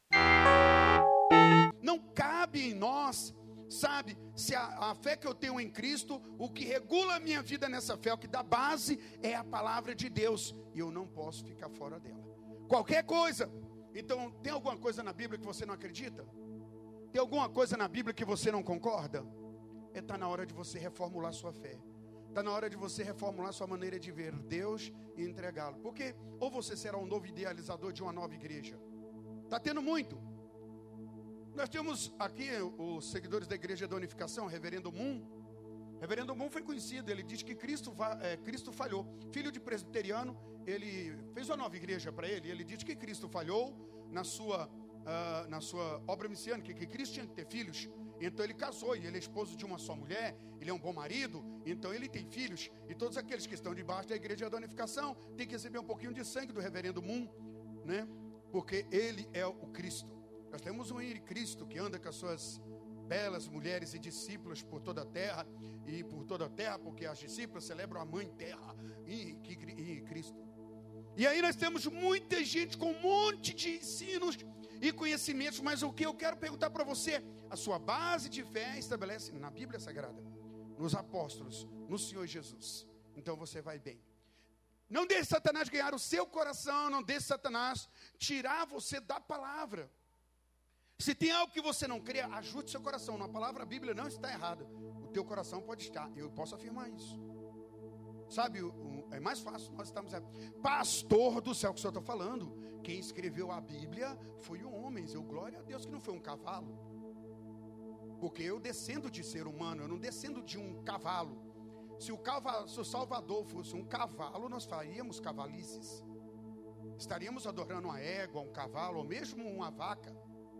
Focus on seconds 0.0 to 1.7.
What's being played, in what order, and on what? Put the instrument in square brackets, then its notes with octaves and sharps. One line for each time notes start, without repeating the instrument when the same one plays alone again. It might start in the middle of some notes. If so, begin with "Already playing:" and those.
[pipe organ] E2 G4 [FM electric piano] C7
[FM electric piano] C#5
[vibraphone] G#4 G5 G#5
[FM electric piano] E3 [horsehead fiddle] A4 [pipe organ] A#5